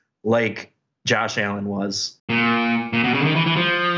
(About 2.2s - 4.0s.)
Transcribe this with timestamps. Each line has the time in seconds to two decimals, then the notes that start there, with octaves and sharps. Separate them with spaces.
2.30 A#2
2.93 A#2
3.04 B2
3.14 C#3
3.20 D3
3.25 D#3
3.35 E3
3.46 E3
3.56 F3